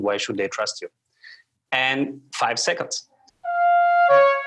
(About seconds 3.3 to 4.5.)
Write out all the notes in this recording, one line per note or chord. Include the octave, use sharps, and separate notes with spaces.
F5
C#5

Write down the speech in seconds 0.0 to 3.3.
Why should they trust you? And five seconds.